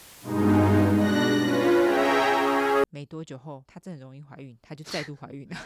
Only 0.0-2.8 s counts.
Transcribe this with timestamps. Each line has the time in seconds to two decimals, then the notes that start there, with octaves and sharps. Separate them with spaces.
0.22 G2 B2 G#3 D#4
0.96 B2 D4 F#6 A#6
1.41 C#4 F4 B4
1.80 G#4 C#5 E5 G5 A#5
2.38 C#4 G#4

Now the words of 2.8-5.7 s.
没多久后，她真的容易怀孕，她就再度怀孕了。